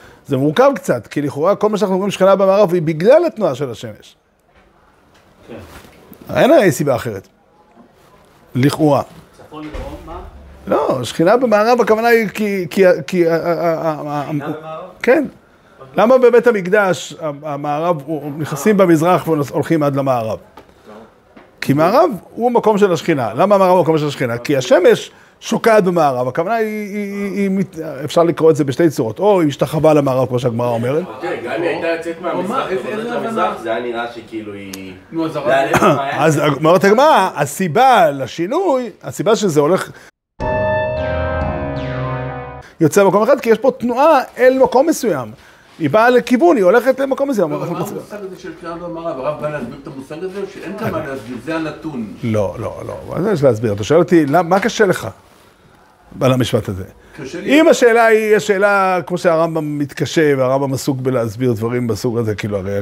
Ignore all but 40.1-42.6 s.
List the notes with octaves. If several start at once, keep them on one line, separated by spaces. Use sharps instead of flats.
D#1 G2 B2 C#5 D#5 A5 A#5
E2 C4
C#2 B3
C3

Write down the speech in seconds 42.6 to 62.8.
יוצא למקום אחד, כי יש פה תנועה אל מקום מסוים. היא באה לכיוון, היא הולכת למקום. לא, אבל מה המושג הזה של קריאה במערב? הרב בא להסביר את המושג הזה, שאין כאן מה להסביר, זה הנתון. לא, לא, לא, מה זה יש להסביר? אתה שואל אותי, מה קשה לך על המשפט הזה? אם השאלה היא, השאלה, כמו שהרמב"ם מתקשה, והרמב"ם עסוק בלהסביר דברים בסוג הזה, כאילו, הרי